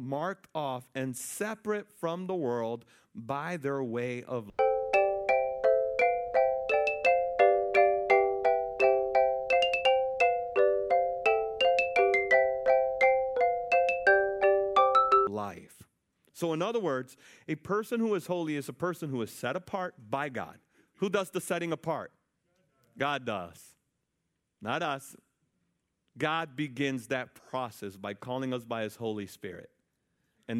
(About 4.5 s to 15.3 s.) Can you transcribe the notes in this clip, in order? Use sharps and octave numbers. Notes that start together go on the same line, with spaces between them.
A4 C5 G5
G4 D5 G5 E7
C5 E5 G5 D7
A4 C5 E5
B4 F5 D7
C5 E5 G5
A4 D5 G5 E7
E7
C5 F5 E7
G4 B4 D5 F5
G4 D5 F5 D7
G4 B4 E5 G5 C7
B4 E5 G5
G4 C5 E5 G5 E7
C5 E5 G5
C5 F5 E7
F7
E7
C5 G5 F7
B4 F5 E7
G4 B4 D5
C5 F5
A4 E5 G5 E7
C5 F5 F7
E7
G4 B4 F5 D7
C7
C5 E5 G5 B6
C5 E5 G5
C5 G5 C7
B4 F5
C5 F5 E7
E7
G4 D5 G5 G6
G4 D5 G5
C5 G5 D6
E6
G4 E6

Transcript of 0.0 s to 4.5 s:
marked off and separate from the world by their way of